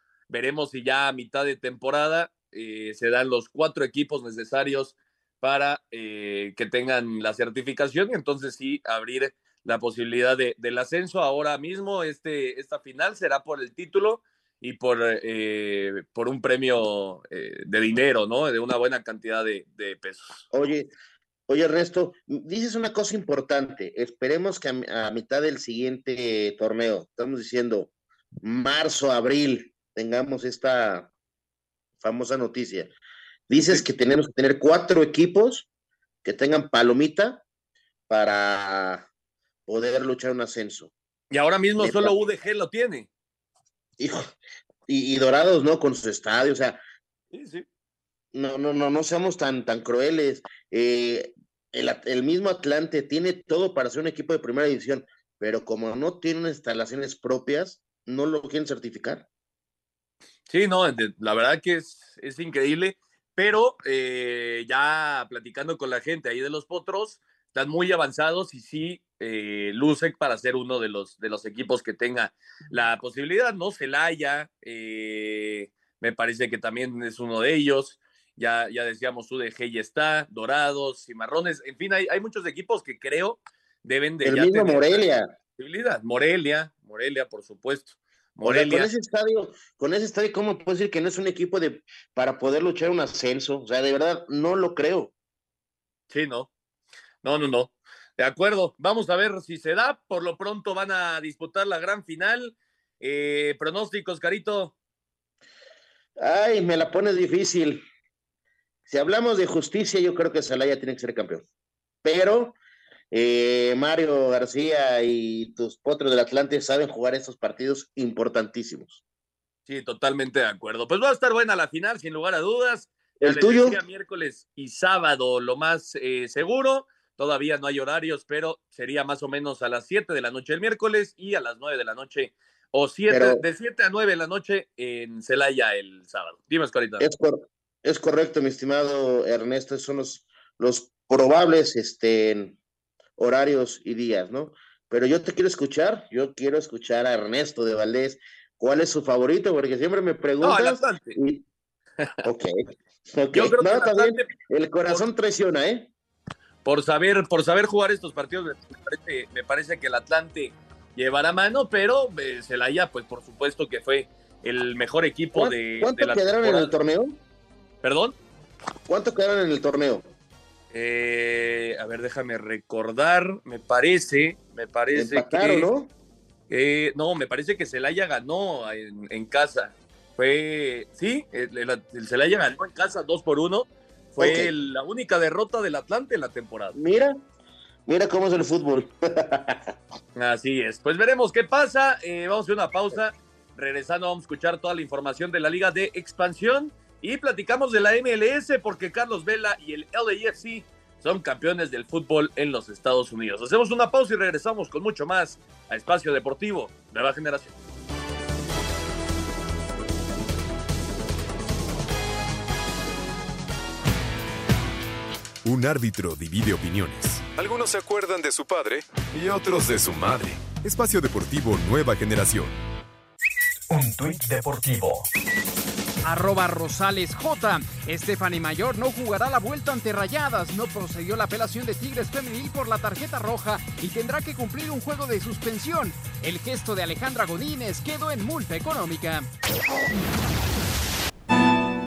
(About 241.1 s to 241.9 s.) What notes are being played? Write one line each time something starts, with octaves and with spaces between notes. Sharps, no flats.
A#2 F#3 B3 E4 A5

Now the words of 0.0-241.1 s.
Veremos si ya a mitad de temporada eh, se dan los cuatro equipos necesarios para que tengan la certificación y entonces sí abrir la posibilidad de, del ascenso. Ahora mismo este, esta final será por el título y por, eh, por un premio eh, de dinero, ¿no? De una buena cantidad de, pesos. Oye, oye, Resto, dices una cosa importante. Esperemos que a, mitad del siguiente torneo, estamos diciendo marzo, abril, tengamos esta famosa noticia. Dices que tenemos que tener cuatro equipos que tengan palomita para poder luchar un ascenso. Y ahora mismo solo UDG lo tiene hijo, y, Dorados, ¿no? Con su estadio, o sea. No, no, no, no seamos tan, tan crueles. Eh, el, mismo Atlante tiene todo para ser un equipo de primera división, pero como no tiene instalaciones propias, no lo quieren certificar. Sí, no, la verdad que es, es increíble, pero eh, ya platicando con la gente ahí de los Potros, están muy avanzados y sí eh, Lusek para ser uno de los, de los equipos que tenga la posibilidad, ¿no? Celaya, eh, me parece que también es uno de ellos. Ya, ya decíamos, UDG ya está, Dorados, Cimarrones, en fin, hay, hay muchos equipos que creo deben de. El mismo Morelia. Posibilidad. Morelia, Morelia, por supuesto. Morelia. con ese estadio, con ese estadio, ¿cómo puedo decir que no es un equipo de para poder luchar un ascenso? O sea, de verdad, no lo creo. Sí, no. No, no, no. De acuerdo, vamos a ver si se da. Por lo pronto van a disputar la gran final. Eh, pronósticos, Carito. Ay, me la pones difícil. Si hablamos de justicia, yo creo que Salaya tiene que ser campeón. Pero eh, Mario García y tus potros del Atlante saben jugar estos partidos importantísimos. Sí, totalmente de acuerdo. Pues va a estar buena la final, sin lugar a dudas. El tuyo. Miércoles y sábado, lo más eh, seguro. Todavía no hay horarios, pero sería más o menos a las 7 de la noche el miércoles y a las 9 de la noche, o siete, de 7 a 9 de la noche en Celaya el sábado. Dime, Escorita. Es, es correcto, mi estimado Ernesto, esos son los, los probables este, horarios y días, ¿no? Pero yo te quiero escuchar, yo quiero escuchar a Ernesto de Valdés. ¿Cuál es su favorito? Porque siempre me preguntas. No, el Ok. okay. no, también el corazón traiciona, ¿eh? por saber, por saber jugar estos partidos, me parece, que el Atlante llevará mano, pero eh, Celaya, pues por supuesto que fue el mejor equipo de. ¿Cuánto quedaron en el torneo? ¿Perdón? ¿Cuánto quedaron en el torneo? Eh, a ver, déjame recordar. Me parece, me parece que. ¿no? Eh, no, me parece que Celaya ganó en, en casa. Fue, sí, el, el, el Celaya ganó en casa 2 por 1. Fue la única derrota del Atlante en la temporada. Mira, mira cómo es el fútbol. Así es. Pues veremos qué pasa. Eh, vamos a hacer una pausa. Regresando, vamos a escuchar toda la información de la Liga de Expansión y platicamos de la MLS porque Carlos Vela y el LAFC son campeones del fútbol en los Estados Unidos. Hacemos una pausa y regresamos con mucho más a Espacio Deportivo, Nueva Generación. Un árbitro divide opiniones. Algunos se acuerdan de su padre y otros de su madre. Espacio Deportivo Nueva Generación. Un tuit deportivo. Arroba Rosales J. Stephanie Mayor no jugará la vuelta ante Rayadas. No procedió la apelación de Tigres Femenil por la tarjeta roja y tendrá que cumplir un juego de suspensión. El gesto de Alejandra Godínez quedó en multa económica.